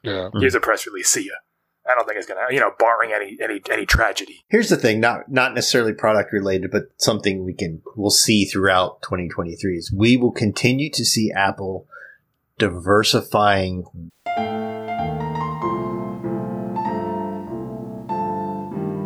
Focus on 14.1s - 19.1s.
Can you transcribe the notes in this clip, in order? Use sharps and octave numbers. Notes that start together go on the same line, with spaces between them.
F5
A2 A3 G5
F5
D#2 D#3 A3 G5
A#5
A#5
C6
C2 A#2 F3 A3 C6
C2 A#2 F3 A3
A5
G2 F3 A3 A#5
C2 A#2 A3
G2 D3 F3 A3 A5
G2 D#3 G3